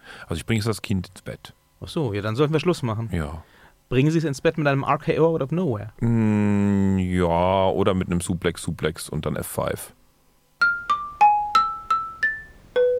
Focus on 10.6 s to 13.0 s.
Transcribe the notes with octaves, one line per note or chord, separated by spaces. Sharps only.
F6
D6
G#5
E6
E6
A6
B4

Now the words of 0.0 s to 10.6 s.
Also ich bringe jetzt das Kind ins Bett. Ach so, ja, dann sollten wir Schluss machen. Ja. Bringen Sie es ins Bett mit einem RKO out of nowhere. Mm, ja, oder mit einem Suplex, Suplex und dann F5.